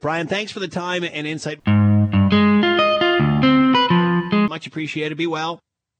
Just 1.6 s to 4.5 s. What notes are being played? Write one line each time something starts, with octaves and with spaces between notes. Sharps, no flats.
G#2
G2
G#3
F4
D#5
F4
D2
C4
B4
F3
G#3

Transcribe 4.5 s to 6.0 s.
Much appreciated. Be well.